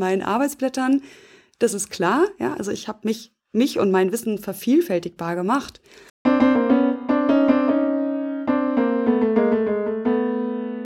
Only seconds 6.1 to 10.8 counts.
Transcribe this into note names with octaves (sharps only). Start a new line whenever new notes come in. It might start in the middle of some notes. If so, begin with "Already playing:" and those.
C4 D4
C4 D4
A#3 C4
B3 C#4
C4 D4
C#4 D#4
C4 D4
C#4 D#4
C4 D4
A#3 C4
A3 B3
A3
G#3 A#3
A3
G#3
A3
A3 B3